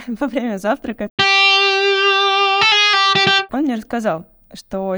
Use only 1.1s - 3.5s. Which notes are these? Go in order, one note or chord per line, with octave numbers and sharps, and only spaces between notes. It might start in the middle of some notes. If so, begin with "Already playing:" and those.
G4
A4
G#4
G4
G4
G4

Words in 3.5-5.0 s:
он мне рассказал, что